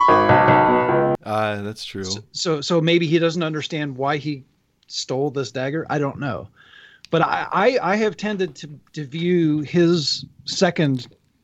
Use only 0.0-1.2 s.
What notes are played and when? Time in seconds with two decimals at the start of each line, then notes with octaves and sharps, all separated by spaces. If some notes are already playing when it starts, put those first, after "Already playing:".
Already playing: B5 C#6
0.08 G#1
0.29 B1
0.48 B1
0.68 B2
0.88 C#2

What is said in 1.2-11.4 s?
Uh, that's true. So, so, so maybe he doesn't understand why he stole this dagger. I don't know, but I, I, I have tended to to view his second